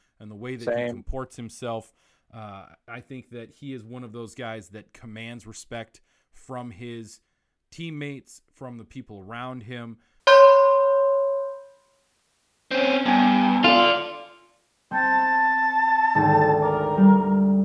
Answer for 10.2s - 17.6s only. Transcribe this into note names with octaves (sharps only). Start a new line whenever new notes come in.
C#5 B5 C6 G6
C4 C#4
G2 B3 G#5
F4 A4 D5
C4 A5 G6
G#1 D2
A#4 D6
G3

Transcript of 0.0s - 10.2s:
and the way that Same. he comports himself. Uh, I think that he is one of those guys that commands respect from his teammates, from the people around him,